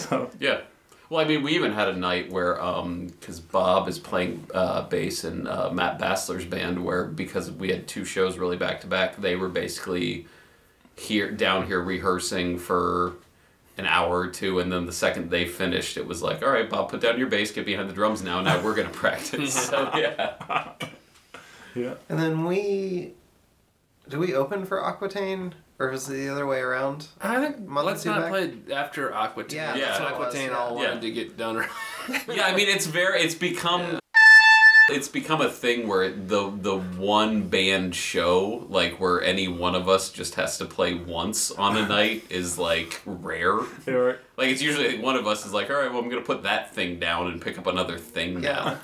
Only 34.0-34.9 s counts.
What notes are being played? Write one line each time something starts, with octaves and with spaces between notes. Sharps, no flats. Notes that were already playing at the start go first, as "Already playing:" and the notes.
A5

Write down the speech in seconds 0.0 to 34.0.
So Yeah. Well, I mean, we even had a night where, because Bob is playing uh, bass in uh, Matt Bassler's band, where because we had two shows really back to back, they were basically here down here rehearsing for an hour or two, and then the second they finished, it was like, all right, Bob, put down your bass, get behind the drums now. Now we're gonna practice. so yeah. Yeah, And then we, do we open for Aquitaine, or was it the other way around? I think Month let's two not back? play after Aquitaine. Yeah, that's that's what it was, Aquitaine yeah. all wanted Yeah. to get done. yeah, I mean it's very it's become Yeah.